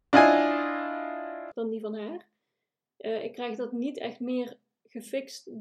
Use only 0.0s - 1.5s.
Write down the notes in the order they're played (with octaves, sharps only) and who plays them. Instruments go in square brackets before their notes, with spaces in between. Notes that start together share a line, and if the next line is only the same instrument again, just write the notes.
[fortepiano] D4 E4 F4 D#5 F5 G#5